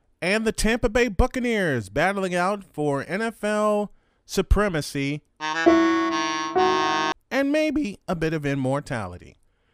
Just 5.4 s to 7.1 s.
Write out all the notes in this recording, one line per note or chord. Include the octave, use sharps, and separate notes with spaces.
D#3
E3
F#3 E4
D#3
D#3 F#4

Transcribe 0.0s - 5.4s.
and the Tampa Bay Buccaneers battling out for NFL supremacy